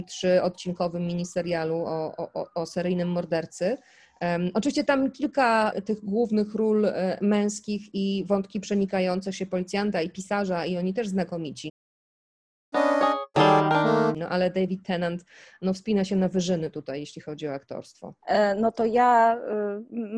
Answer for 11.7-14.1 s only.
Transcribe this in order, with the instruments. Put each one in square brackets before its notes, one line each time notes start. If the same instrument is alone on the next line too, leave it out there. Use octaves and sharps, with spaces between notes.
[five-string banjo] B3 [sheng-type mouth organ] C#4 D4 D#5
[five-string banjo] G#4 C#5
[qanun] D#3 C6 [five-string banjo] F#3 G3 [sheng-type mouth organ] G#4 A4 D5
[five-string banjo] D4 A#4 [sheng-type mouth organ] G5
[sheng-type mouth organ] A3 A#3